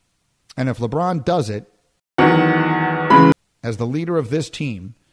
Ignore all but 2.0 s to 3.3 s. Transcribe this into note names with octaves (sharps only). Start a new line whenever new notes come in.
E2 D#3 F#3 F#5
C#3 E3 G#3 B5